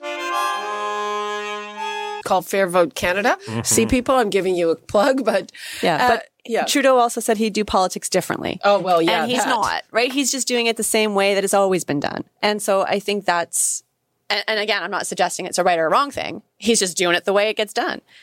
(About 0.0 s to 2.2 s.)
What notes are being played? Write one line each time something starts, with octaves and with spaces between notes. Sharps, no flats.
D4 F4
F4 C5
G4 C5 G#5
G#3
G#4 A5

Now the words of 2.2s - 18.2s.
Called Fair Vote Canada. See, people, I'm giving you a plug, but Yeah, uh, but yeah. Trudeau also said he'd do politics differently. Oh, well, yeah, and he's that. not right. He's just doing it the same way that it's always been done. And so I think that's, and, and again, I'm not suggesting it's a right or a wrong thing. He's just doing it the way it gets done,